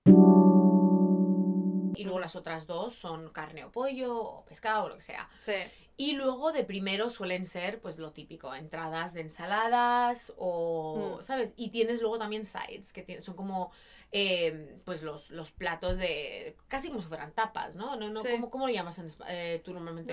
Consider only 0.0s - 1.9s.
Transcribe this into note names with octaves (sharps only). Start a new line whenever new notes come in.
F#3 G3 D4 E4 F#4